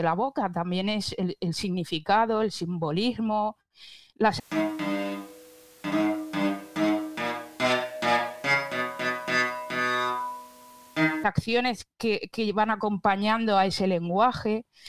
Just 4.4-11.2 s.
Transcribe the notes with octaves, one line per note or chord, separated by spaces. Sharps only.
G#2
G2
G2
G#2
G2
G#2
A#2
B2
A#2
C#3
B2
B2
B2
B2
D#3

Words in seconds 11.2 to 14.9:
acciones que, van acompañando a ese lenguaje.